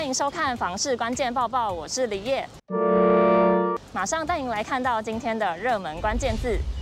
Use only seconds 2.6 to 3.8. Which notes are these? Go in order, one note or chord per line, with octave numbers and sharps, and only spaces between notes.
F#3 A3 F4 A4 A#4 D5